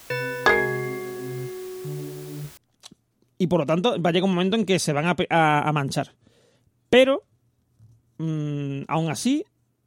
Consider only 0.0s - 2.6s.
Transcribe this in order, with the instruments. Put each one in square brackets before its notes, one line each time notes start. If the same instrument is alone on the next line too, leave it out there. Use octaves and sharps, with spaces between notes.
[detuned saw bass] C3 [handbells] B4 A6
[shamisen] G#3 A#4 [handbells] F#4 [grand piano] G#6 C7
[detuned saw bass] D3